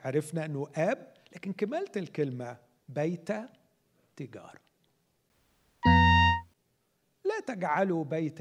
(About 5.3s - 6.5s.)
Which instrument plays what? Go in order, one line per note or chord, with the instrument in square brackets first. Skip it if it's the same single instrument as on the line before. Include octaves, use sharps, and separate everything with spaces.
[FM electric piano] F2 B3 [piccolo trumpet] A#5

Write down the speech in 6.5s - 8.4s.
لا تجعلوا بيت